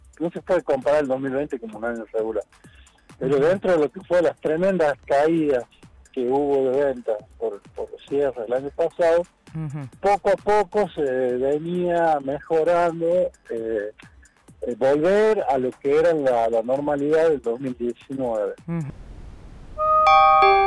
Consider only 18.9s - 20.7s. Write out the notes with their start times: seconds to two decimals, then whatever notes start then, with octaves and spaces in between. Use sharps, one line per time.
19.79 D#5
20.07 G5 C#6
20.42 G4 G5